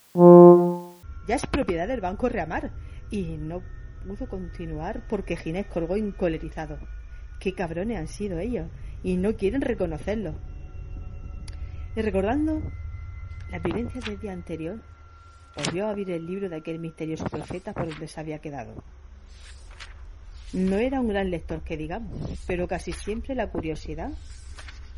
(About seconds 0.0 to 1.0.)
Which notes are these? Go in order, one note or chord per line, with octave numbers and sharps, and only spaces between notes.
F3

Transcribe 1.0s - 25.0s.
ya es propiedad del Banco Reamar. Y no pudo continuar porque Ginés colgó encolerizado. Qué cabrones han sido ellos y no quieren reconocerlo. Y recordando las vivencias del día anterior, volvió a abrir el libro de aquel misterioso profeta por donde se había quedado. No era un gran lector que digamos, pero casi siempre la curiosidad